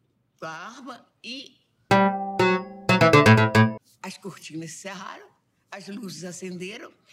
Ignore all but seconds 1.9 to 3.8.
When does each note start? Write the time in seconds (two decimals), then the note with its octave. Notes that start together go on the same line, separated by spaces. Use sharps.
1.91 G3
2.39 F#3
2.89 F#3
3.01 E3
3.13 D3
3.26 A2
3.37 A2
3.55 A2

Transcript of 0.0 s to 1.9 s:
a arma e